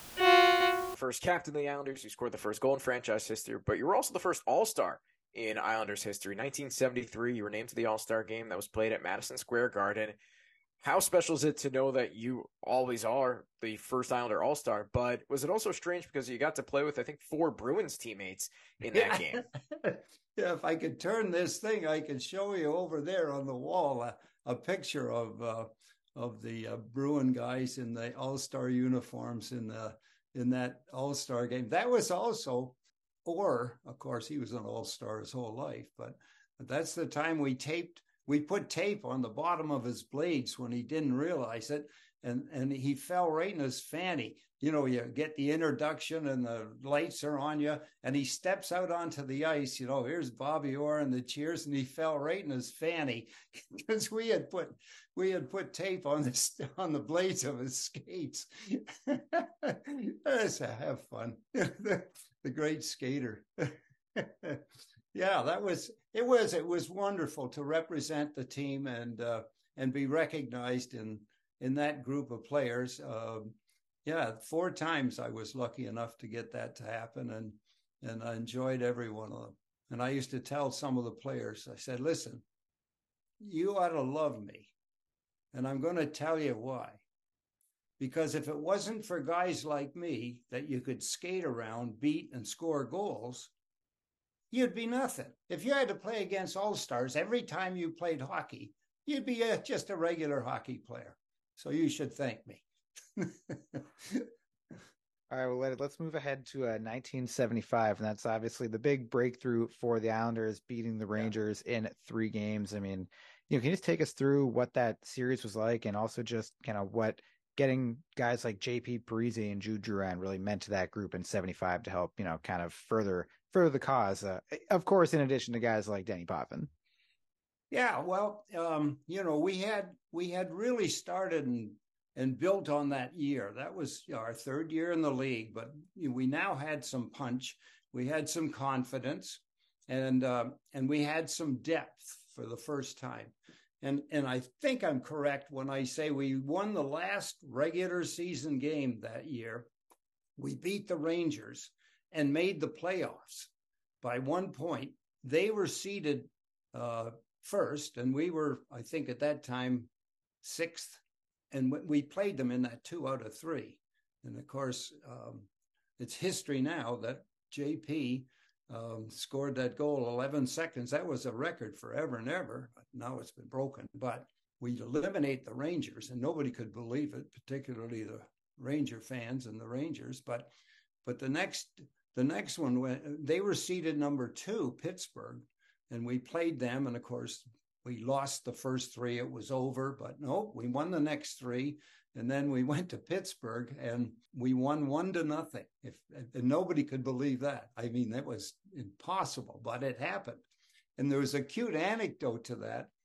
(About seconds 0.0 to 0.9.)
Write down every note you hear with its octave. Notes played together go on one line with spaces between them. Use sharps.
F4 F#4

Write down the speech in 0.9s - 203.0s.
first captain of the Islanders. You scored the first goal in franchise history, but you were also the first All Star in Islanders history. 1973, you were named to the All Star game that was played at Madison Square Garden. how special is it to know that you always are the first Islander All Star? But was it also strange because you got to play with I think four Bruins teammates in that game? yeah, if I could turn this thing, I could show you over there on the wall a, a picture of uh, of the uh, Bruin guys in the All Star uniforms in the in that All Star game. That was also, or of course, he was an All Star his whole life, but, but that's the time we taped we put tape on the bottom of his blades when he didn't realize it and and he fell right in his fanny. You know you get the introduction and the lights are on you and he steps out onto the ice. You know here's bobby orr and the cheers and he fell right in his fanny because we had put we had put tape on this on the blades of his skates. Let's have fun. The, great skater. Yeah, that was it. Was it was wonderful to represent the team and uh, and be recognized in in that group of players. Um, yeah, four times I was lucky enough to get that to happen, and and I enjoyed every one of them. And I used to tell some of the players, I said, "Listen, you ought to love me, and I'm going to tell you why." Because if it wasn't for guys like me that you could skate around, beat, and score goals, you'd be nothing. If you had to play against all stars every time you played hockey, you'd be a, just a regular hockey player. So you should thank me. All right, well, let, us move ahead to uh, 1975, and that's obviously the big breakthrough for the Islanders, beating the Rangers yeah. in three games. I mean, you know, can you just take us through what that series was like, and also just kind of what getting guys like JP Parise and Jude Drouin really meant to that group in 75 to help, you know, kind of further further the cause. Uh, of course, in addition to guys like Denny Potvin. Yeah, well, um, you know, we had we had really started and and built on that year. That was our third year in the league, but we now had some punch. We had some confidence, and uh, and we had some depth for the first time. And, and I think I'm correct when I say we won the last regular season game that year. We beat the Rangers and made the playoffs by one point. They were seeded uh, first, and we were, I think, at that time, sixth. And we played them in that two out of three. And of course, um, it's history now that JP um, scored that goal 11 seconds. That was a record forever and ever. Now it's been broken. But we eliminate the Rangers, and nobody could believe it, particularly the Ranger fans and the Rangers. But but the next the next one went. they were seeded number two, Pittsburgh, and we played them, and of course we lost the first three. It was over, but no, we won the next three. And then we went to Pittsburgh and we won one to nothing. If and nobody could believe that. I mean, that was impossible, but it happened. And there was a cute anecdote to that.